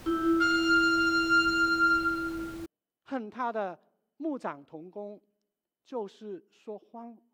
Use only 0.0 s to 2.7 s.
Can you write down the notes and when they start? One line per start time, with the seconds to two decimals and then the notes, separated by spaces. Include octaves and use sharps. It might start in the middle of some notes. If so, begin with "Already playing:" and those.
0.06 E4
0.40 F6